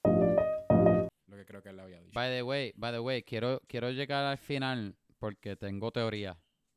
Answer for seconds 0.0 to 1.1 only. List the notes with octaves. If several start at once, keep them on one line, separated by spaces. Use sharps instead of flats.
A1 G2 F3 D#5
D5
D#5
A1 G2 F3 D#5
D#5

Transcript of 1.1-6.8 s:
Lo que creo que él había dicho. By the way, by the way, quiero, quiero llegar al final porque tengo teoría